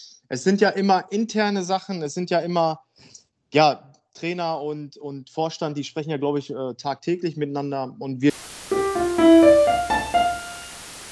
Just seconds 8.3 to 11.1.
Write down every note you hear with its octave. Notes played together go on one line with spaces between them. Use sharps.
G4
F4
E4
D5
F5
A5
F5